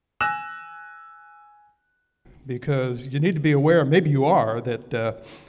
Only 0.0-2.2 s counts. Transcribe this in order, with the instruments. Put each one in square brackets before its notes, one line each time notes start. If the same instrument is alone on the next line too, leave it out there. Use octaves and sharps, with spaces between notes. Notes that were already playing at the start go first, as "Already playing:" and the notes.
[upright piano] G#5 E6 F#6 A#6 E7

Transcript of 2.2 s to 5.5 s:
because you need to be aware, maybe you are, that, uh,